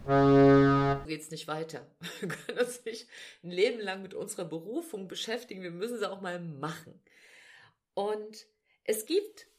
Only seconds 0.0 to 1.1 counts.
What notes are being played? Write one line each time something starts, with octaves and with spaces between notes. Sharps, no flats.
C#3